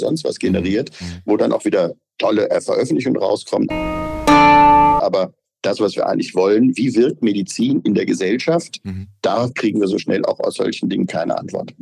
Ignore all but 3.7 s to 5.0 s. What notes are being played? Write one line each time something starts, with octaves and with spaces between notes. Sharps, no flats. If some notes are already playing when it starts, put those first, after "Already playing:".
Already playing: F2 D#4
F2 D3 D4